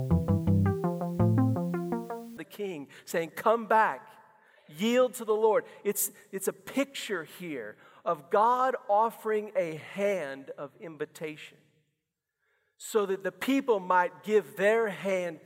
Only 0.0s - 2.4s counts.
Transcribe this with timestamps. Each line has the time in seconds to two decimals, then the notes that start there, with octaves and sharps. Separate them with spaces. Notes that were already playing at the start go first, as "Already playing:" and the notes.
Already playing: C3
0.11 F2 E3
0.28 G2 E3
0.47 G2 E3
0.66 G4
0.84 F3
1.01 F3
1.19 A2 F3
1.38 C4
1.56 F3
1.74 F4
1.92 A#3
2.10 A#3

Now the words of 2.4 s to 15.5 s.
the king saying, Come back, yield to the Lord. It's, it's a picture here of God offering a hand of invitation so that the people might give their hand